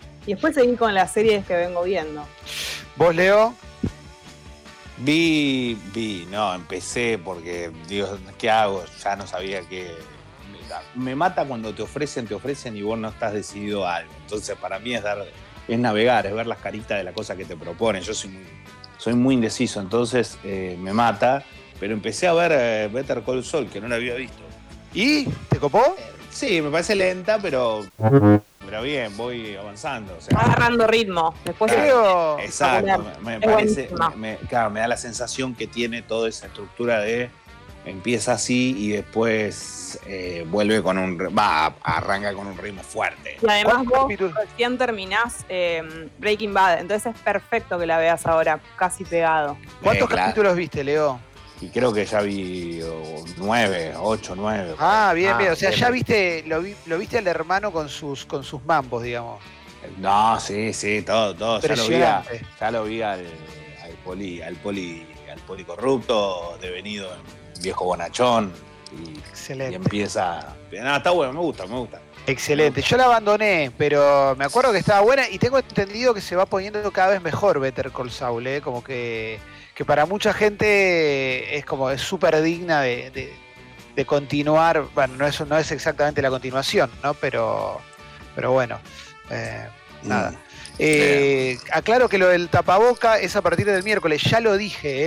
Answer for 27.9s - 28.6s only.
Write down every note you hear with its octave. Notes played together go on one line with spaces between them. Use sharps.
A2
C#3
G#2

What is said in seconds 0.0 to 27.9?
Y después seguí con las series que vengo viendo. ¿Vos, Leo? Vi, vi, no, empecé porque, digo, ¿qué hago? Ya no sabía qué. Me mata cuando te ofrecen, te ofrecen y vos no estás decidido a algo. Entonces, para mí es dar, es navegar, es ver las caritas de la cosa que te proponen. Yo soy muy, soy muy indeciso, entonces eh, me mata. Pero empecé a ver eh, Better Call Saul, que no la había visto. ¿Y? ¿Te copó? Sí, me parece lenta, pero,